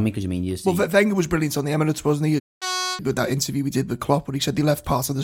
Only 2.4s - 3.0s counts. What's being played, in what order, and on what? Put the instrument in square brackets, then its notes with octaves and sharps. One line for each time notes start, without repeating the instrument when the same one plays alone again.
[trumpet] F#4